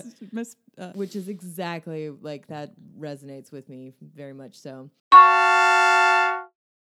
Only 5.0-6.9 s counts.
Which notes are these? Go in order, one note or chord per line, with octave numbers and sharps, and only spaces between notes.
F#4 F5 A5 C#6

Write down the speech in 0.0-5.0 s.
Miss, miss, uh, which is exactly like that resonates with me very much so.